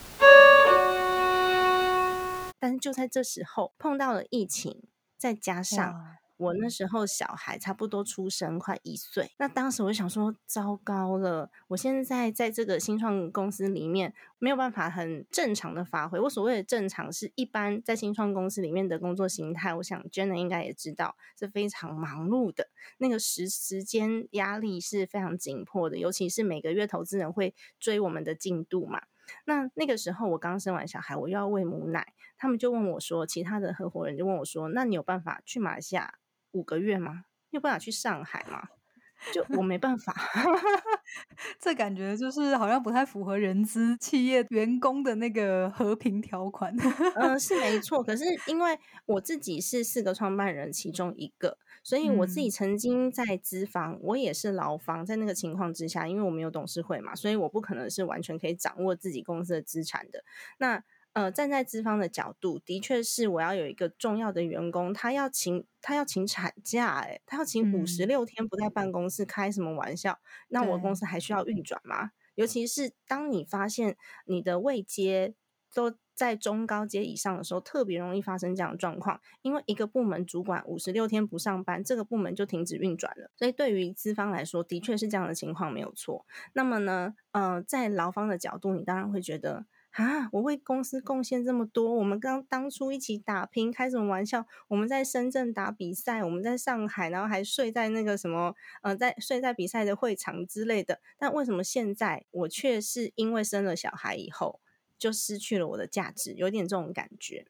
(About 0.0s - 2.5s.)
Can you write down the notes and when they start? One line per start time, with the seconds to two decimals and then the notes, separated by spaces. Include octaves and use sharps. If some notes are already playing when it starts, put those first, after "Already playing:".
0.20 C#5 D5
0.67 F#4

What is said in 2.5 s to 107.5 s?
但是就在这时候碰到了疫情，再加上。我那时候小孩差不多出生快一岁，那当时我就想说，糟糕了，我现在在这个新创公司里面没有办法很正常的发挥。我所谓的正常，是一般在新创公司里面的工作形态。我想 Jenna 应该也知道，是非常忙碌的，那个时时间压力是非常紧迫的，尤其是每个月投资人会追我们的进度嘛。那那个时候我刚生完小孩，我又要喂母奶，他们就问我说，其他的合伙人就问我说，那你有办法去马来西亚？五个月吗？有办法去上海吗？就我没办法，这感觉就是好像不太符合人资企业员工的那个和平条款。嗯，是没错。可是因为我自己是四个创办人其中一个，所以我自己曾经在资方，我也是劳方。在那个情况之下，因为我没有董事会嘛，所以我不可能是完全可以掌握自己公司的资产的。那呃，站在资方的角度，的确是我要有一个重要的员工，他要请他要请产假，诶他要请五十六天不在办公室，开什么玩笑？那我公司还需要运转吗？尤其是当你发现你的位阶都在中高阶以上的时候，特别容易发生这样的状况，因为一个部门主管五十六天不上班，这个部门就停止运转了。所以对于资方来说，的确是这样的情况没有错。那么呢，呃，在劳方的角度，你当然会觉得。啊！我为公司贡献这么多，我们刚当初一起打拼，开什么玩笑？我们在深圳打比赛，我们在上海，然后还睡在那个什么，呃，在睡在比赛的会场之类的。但为什么现在我却是因为生了小孩以后，就失去了我的价值？有点这种感觉。